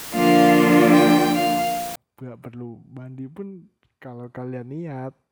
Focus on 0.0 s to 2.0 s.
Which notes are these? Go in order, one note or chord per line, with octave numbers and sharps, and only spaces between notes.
D3 F3 A#3 D4 F4 F5
G5
F5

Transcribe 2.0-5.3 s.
nggak perlu mandi pun kalau kalian niat.